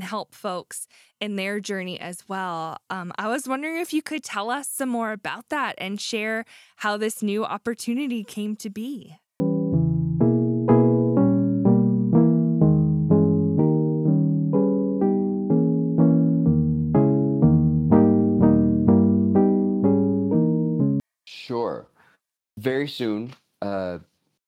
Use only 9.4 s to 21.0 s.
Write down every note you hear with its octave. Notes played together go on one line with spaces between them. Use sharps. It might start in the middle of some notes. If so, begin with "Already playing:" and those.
Already playing: E3 G3 C#4 G4 B4
E2 C#3 E3
B2 A#3 E4 G#4
B2 A#3 E4 G#4 B4
A#2 G3 C#4
B2 G3 A#3
E3 A#3 E4
E2 D#3 G#3
G2 E3 G#3 C#4 G#4
D#3 A#3 D#4 G4 A#4
D#3 G3 C#4
G3 C#4 G#4 B4
G3 B3 D#4 G4
E3 A#3 C#4 G#4
E3 A#3 C#4
E2 D#3 A#3
C#3 G#3 C#4 E4 G#4
E2 D#3 A#3
G#2 G3 A#3 D#4 G4
E2 B2 G3 A#3 D#4
G2 G3 A#3 E4
G3 B3 D#4 G4
G#2 G3 C#4 G#4
E3 A#3 D#4 A#4
C#3 G#3 C#4